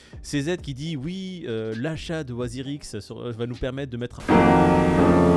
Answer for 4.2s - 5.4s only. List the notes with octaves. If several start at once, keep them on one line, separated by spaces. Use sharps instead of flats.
F2 D#3 F#3 A#3
F2 C#3 F3 A3 C#4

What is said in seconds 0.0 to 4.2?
CZ qui dit oui, euh, l'achat de Wazirix sur- euh, va nous permettre de mettre